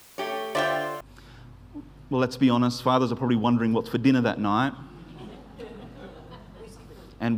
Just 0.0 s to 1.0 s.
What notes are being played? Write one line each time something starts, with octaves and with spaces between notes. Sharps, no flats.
A3 G4 C#5
D3 F4 C5 D5 E5 G5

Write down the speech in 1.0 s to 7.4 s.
well, let's be honest, fathers are probably wondering what's for dinner that night. and